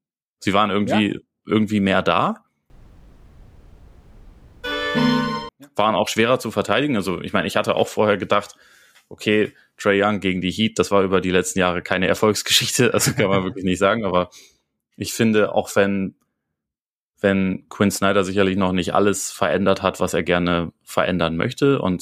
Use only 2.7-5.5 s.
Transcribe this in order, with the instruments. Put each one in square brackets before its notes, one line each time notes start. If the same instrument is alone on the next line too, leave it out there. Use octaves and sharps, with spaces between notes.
[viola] D4 A4 [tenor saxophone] B4
[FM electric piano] D#3 A3 B3 [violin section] A#4 C6